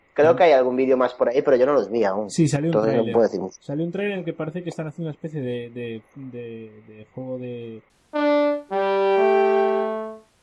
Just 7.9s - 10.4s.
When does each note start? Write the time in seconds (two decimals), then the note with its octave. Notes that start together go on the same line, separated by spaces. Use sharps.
8.14 D4
8.71 G3 G4
9.18 A3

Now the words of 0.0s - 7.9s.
Creo que hay algún vídeo más por ahí, pero yo no los vi aún. Sí, salió un Entonces no trailer. puedo decir mucho. Salió un trailer en el que parece que están haciendo una especie de, de, de, de juego de...